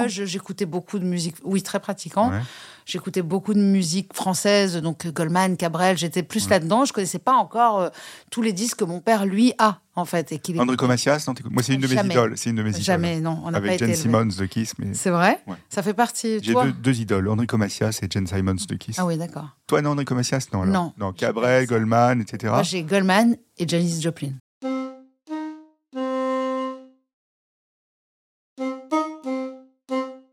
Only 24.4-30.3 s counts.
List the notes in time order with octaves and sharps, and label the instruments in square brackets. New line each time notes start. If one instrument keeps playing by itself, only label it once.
[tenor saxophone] C4
D#4
C4
C4
D#4
C4
C4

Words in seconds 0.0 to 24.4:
J'écoutais beaucoup de musique, oui très pratiquant. J'écoutais beaucoup de musique française, donc Goldman, Cabrel. J'étais plus là-dedans. Je connaissais pas encore euh, tous les disques que mon père lui a en fait et qu'il Enrico Macias, non Moi, c'est une de mes Jamais. idoles. C'est une de mes idoles. Jamais, non, on pas Avec été Jen élevés. Simmons de Kiss. Mais... C'est vrai? Ouais. Ça fait partie. J'ai deux, deux idoles, Enrico Macias et Jen Simmons de Kiss. Ah oui, d'accord. Toi, non, Enrico Macias, non alors Non. Non, Cabrel, Goldman, etc. Moi j'ai Goldman et Janis Joplin.